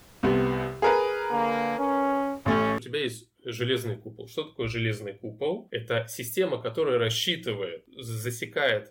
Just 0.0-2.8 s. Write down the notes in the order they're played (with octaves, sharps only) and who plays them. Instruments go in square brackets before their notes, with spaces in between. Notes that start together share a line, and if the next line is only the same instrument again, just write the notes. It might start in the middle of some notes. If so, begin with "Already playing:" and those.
[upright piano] C2 C3 B3
G#4 A#4 B4
[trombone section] D3 A#3
C#4
[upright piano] A1 A3 [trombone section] C#4